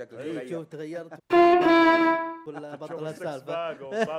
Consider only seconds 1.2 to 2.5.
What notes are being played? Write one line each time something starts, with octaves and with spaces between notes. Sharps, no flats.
F4
E4